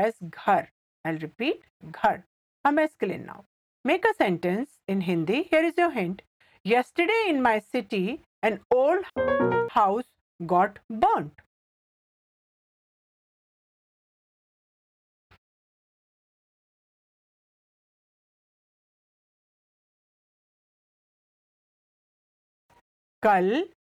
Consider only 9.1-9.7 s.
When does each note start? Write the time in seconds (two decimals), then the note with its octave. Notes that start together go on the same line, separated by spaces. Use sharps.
9.16 E2 C5
9.28 C#5
9.40 B2 F#3 A#4
9.52 A#4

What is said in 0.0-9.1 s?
as ghar. I'll repeat ghar, a masculine noun. Make a sentence in Hindi. Here is your hint. Yesterday in my city, an old